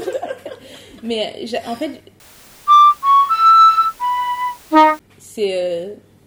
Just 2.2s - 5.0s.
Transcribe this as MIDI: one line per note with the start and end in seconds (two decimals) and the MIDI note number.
2.67 2.88 86
3.02 3.25 85
3.29 3.83 88
4.00 4.49 83
4.71 4.89 63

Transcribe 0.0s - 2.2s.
Mais en fait,